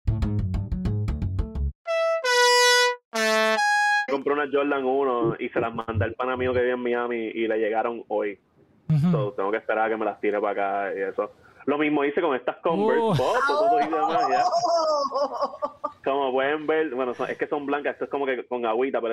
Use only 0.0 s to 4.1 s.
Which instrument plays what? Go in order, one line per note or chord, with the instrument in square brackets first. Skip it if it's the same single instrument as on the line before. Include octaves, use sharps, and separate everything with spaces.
[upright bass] A2
G#2
F#2
G2
F#3
G#2
D2
F#2
A3
C#2
[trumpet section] E5
B4
A3
G#5